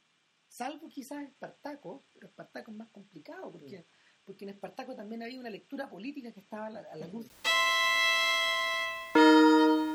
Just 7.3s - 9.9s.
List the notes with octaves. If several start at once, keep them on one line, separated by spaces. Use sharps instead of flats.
E5 C6
D#4 A#4 D#5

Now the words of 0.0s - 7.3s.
salvo quizás Espartaco, pero Espartaco es más complicado, porque, Sí. porque en Espartaco también había una lectura política que estaba a la, a la luz